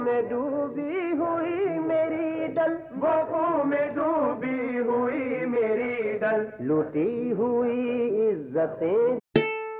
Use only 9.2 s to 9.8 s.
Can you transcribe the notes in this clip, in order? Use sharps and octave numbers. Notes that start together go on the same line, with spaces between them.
A4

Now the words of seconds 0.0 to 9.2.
میں ڈوبی ہوئی میری ڈل۔ خون میں ڈوبی ہوئی میری ڈل۔ لوٹی ہوئی عزتیں